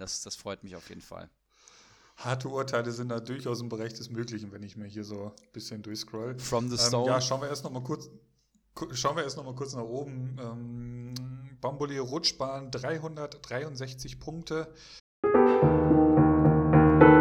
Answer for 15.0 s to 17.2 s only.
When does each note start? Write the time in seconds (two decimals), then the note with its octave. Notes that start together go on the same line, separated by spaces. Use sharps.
15.24 G#4
15.34 B3 G4 A4
15.62 D#2
15.90 D#3
16.17 D#2
16.45 D#2
16.73 D#2
17.01 D#3 A4 B4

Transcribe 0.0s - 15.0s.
Das, das freut mich auf jeden Fall. Harte Urteile sind da durchaus im Bereich des Möglichen, wenn ich mir hier so ein bisschen durchscroll. From the Stone. Ähm, ja, schauen wir erst noch mal kurz, schauen wir erst noch mal kurz nach oben. Ähm, Bambolier Rutschbahn 363 Punkte.